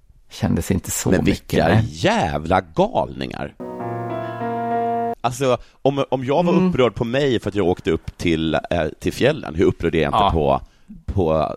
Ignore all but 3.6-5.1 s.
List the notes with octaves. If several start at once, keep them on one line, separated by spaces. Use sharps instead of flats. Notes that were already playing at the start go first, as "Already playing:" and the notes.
Already playing: A#2 F#3 B3 D#4
A#2
E4
A#3
A#3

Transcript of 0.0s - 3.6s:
kändes inte så men mycket. vilka nej. jävla galningar!